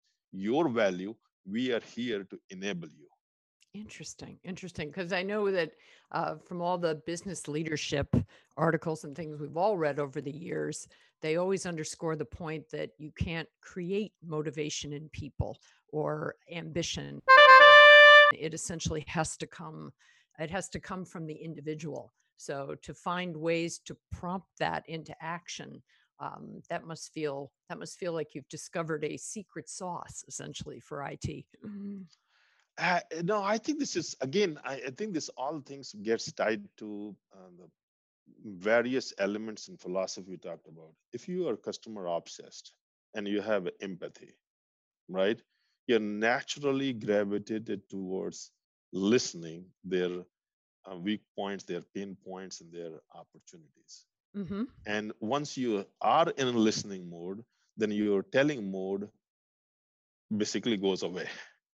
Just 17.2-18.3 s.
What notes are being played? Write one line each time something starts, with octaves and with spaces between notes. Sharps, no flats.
C5
D5
C5
D5